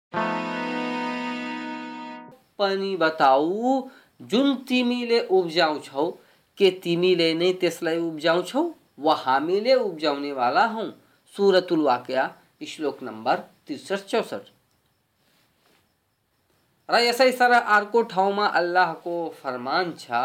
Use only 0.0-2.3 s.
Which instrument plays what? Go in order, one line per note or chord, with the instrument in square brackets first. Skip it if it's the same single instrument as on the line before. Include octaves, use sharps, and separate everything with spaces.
[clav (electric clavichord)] F3 A3 [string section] B3 D#4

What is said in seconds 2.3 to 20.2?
पनि बताऊ, जुन तिमीले उब्जाउँछौ, के तिमीले नै त्यसलाई उब्जाउँछौ? वा हामीले उब्जाउनेवाला हौ? सुरतुल वाक्या, श्लोक नम्बर त्रिसठ, चौसठ। र यसै सरह अर्को ठाउँमा अल्लाहको फरमान छ,